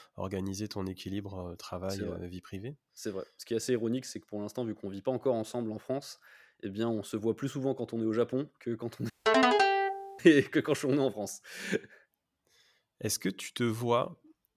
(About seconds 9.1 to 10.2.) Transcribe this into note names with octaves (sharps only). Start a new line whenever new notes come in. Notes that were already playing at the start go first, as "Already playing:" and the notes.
A3
C4
B3
G#4
G4